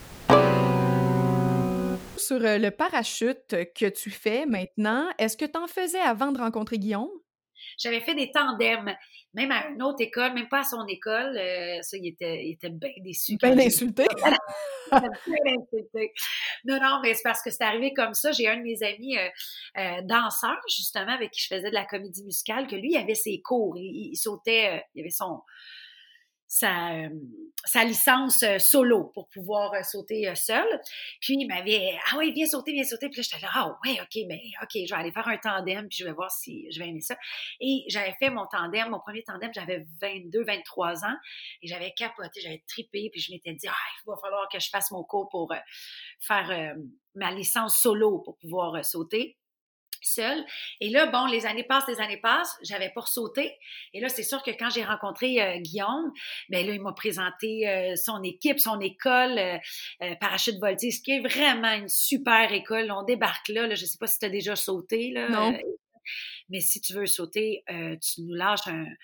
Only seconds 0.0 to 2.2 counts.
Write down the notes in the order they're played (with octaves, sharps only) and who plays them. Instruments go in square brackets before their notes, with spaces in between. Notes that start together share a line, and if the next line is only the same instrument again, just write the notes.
[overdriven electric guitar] C3 [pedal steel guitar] F#3 B3 C4 [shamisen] G#3 E4 D5